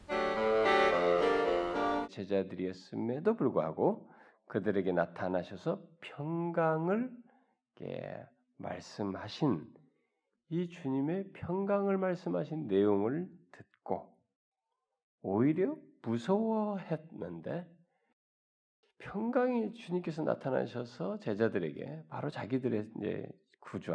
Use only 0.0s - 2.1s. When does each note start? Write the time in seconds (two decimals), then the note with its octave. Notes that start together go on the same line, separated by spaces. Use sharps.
0.08 F#3 A3 D4 G4
0.36 A2
0.63 F#3 A3 D4 G4
0.90 F2
1.17 D3 G3 A#3 D4
1.44 F2
1.71 D3 G3 A#3 D4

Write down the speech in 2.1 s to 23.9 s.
제자들이었음에도 불구하고 그들에게 나타나셔서 평강을 말씀하신 이 주님의 평강을 말씀하신 내용을 듣고 오히려 무서워했는데 평강이 주님께서 나타나셔서 제자들에게 바로 자기들의 이제 구주